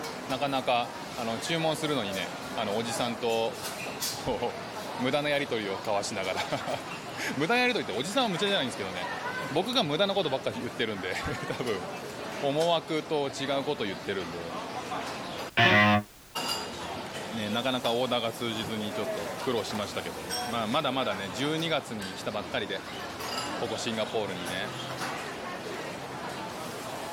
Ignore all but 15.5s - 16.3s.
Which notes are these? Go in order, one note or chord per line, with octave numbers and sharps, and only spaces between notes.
A#2
F#3
G#2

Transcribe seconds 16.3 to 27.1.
ね、なかなかオーダーが通じずにちょっと苦労しましたけど、まあ、まだまだね12月に来たばっかりで ここシンガポールにね。